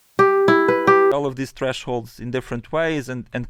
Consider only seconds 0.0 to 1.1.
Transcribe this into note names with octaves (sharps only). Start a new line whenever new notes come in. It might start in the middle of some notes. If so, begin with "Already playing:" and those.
G4
E4
B4
G4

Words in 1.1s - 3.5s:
all of these thresholds in different ways and and